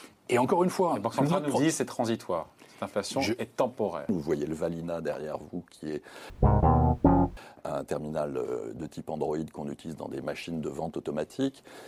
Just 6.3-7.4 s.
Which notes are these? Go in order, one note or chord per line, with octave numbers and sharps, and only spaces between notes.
C2 G#2
D#2 B2
F#1 F3 C#4